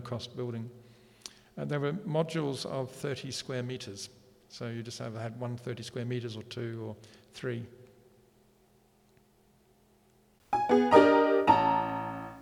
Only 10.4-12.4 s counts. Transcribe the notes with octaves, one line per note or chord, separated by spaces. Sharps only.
G#5
B3 G#4
D4 G4 A#4 D#5 A#5
A1 A5 A#5